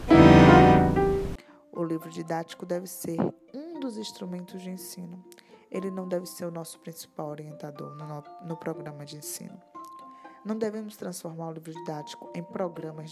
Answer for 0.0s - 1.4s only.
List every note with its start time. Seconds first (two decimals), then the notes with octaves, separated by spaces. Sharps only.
0.10 F2 D3 G3 B3 D#4 E4
0.48 F4
0.53 F#4
0.96 G4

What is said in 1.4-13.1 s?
O livro didático deve ser um dos instrumentos de ensino. Ele não deve ser o nosso principal orientador no, no programa de ensino. Não devemos transformar o livro didático em programas